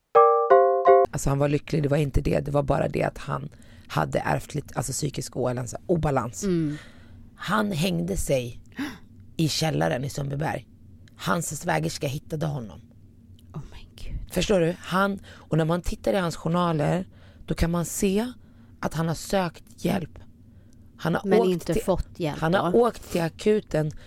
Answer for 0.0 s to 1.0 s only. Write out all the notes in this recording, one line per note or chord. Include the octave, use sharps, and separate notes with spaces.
A#4 D5 G5 D6
G4 C5 F5 C6
G4 C5 F5 C6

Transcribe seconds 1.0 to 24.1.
Alltså han var lycklig, det var inte det. Det var bara det att han hade ärftligt, alltså psykisk ohälsa, obalans. Han hängde sig i källaren i Sundbyberg. Hans svägerska hittade honom. Oh my gud. Förstår du? Han, och när man tittar i hans journaler då kan man se att han har sökt hjälp. Han har Men åkt inte till, fått hjälp Han har då? åkt till akuten